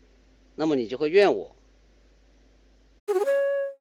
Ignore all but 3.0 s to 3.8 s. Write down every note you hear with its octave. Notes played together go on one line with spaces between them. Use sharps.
G#4
F#4
G#4
C#5